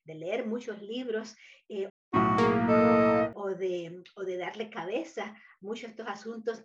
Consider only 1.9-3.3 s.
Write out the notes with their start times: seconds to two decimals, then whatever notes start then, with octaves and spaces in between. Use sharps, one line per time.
2.14 B1 A2 F#4
2.38 A#3 G#4
2.68 A4 D#5